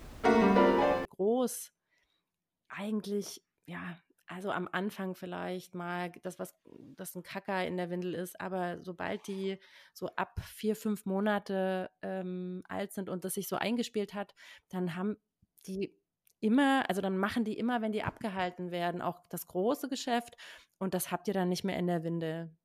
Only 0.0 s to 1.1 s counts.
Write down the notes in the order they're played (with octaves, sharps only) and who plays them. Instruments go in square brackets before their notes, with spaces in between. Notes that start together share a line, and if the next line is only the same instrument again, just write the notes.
[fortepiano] A3 A#3 F#4
G3
F3 C4 A#4 B4 D5
C5 D5 F#5 G#5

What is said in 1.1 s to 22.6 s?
groß eigentlich, ja, also am Anfang vielleicht mal das, was das ein Kacker in der Windel ist, aber sobald die so ab vier, fünf Monate ähm, alt sind und das sich so eingespielt hat, dann haben die immer, also dann machen die immer, wenn die abgehalten werden, auch das große Geschäft und das habt ihr dann nicht mehr in der Windel.